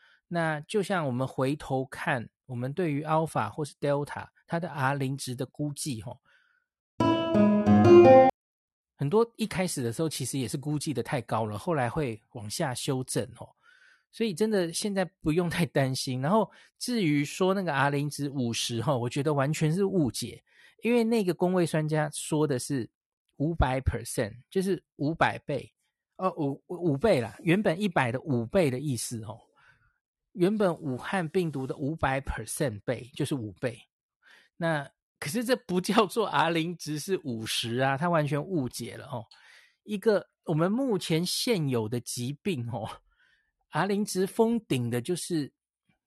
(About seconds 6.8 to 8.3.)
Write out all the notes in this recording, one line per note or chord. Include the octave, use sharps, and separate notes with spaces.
E4
G#3
G#2
F4
C4